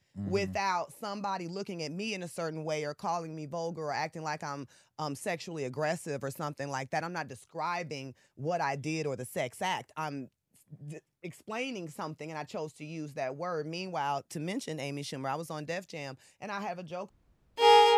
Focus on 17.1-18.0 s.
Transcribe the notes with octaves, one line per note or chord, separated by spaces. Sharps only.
G#4 A#4 G#5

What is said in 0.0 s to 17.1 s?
Mm-hmm. Without somebody looking at me in a certain way or calling me vulgar or acting like I'm um, sexually aggressive or something like that, I'm not describing what I did or the sex act. I'm explaining something, and I chose to use that word. Meanwhile, to mention Amy Schumer, I was on Def Jam, and I have a joke